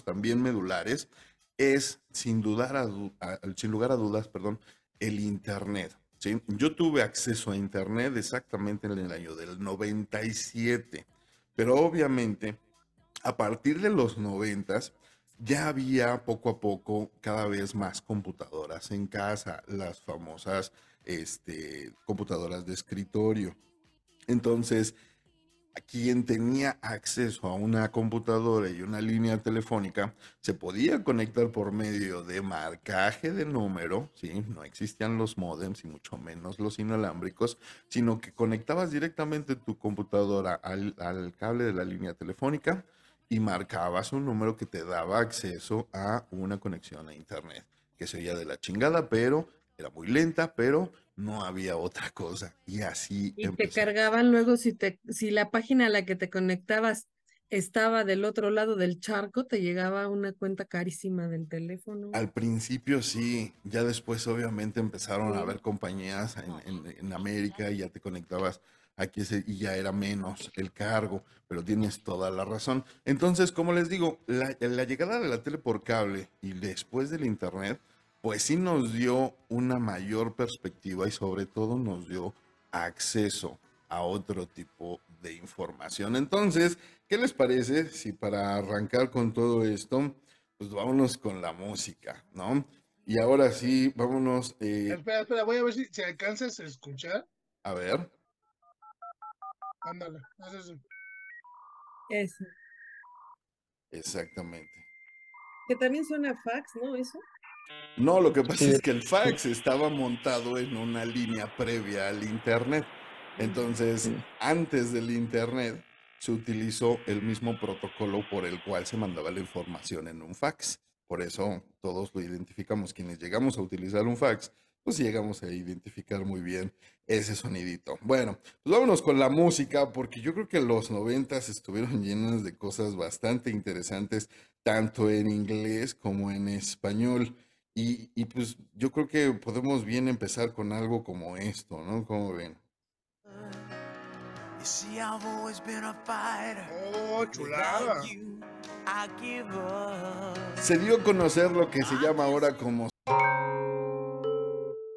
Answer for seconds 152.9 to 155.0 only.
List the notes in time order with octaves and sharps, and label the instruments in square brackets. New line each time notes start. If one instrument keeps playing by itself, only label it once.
[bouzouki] C#3 C4 [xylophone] G5 A#5
[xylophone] G6 C#7
A4